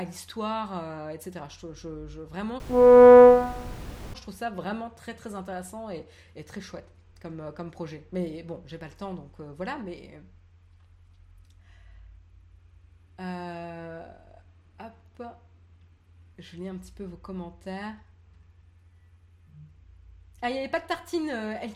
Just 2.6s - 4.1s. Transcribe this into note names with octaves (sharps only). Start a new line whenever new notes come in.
B3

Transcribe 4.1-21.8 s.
je trouve ça vraiment très très intéressant et, très chouette comme, comme projet. Mais bon, j'ai pas le temps, donc voilà, mais... Euh, hop. Je lis un petit peu vos commentaires. Ah, il n'y avait pas de tartine euh, El